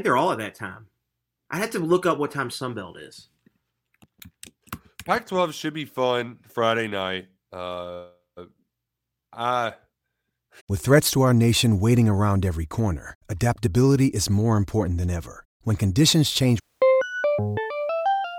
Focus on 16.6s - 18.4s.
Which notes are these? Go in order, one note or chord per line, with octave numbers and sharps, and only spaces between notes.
C5
F#6
D5
G#2
A4
D5
E5
G5
F5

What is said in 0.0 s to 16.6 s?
they're all at that time. I have to look up what time Sunbelt is. Pac twelve should be fun Friday night. Uh, I With threats to our nation waiting around every corner, adaptability is more important than ever. When conditions change